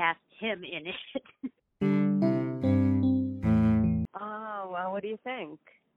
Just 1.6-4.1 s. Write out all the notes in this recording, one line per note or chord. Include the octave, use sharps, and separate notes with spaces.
D3 G3
C3 E4
G2 C4
C4
E2 A2
E3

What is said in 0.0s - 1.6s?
cast him in it.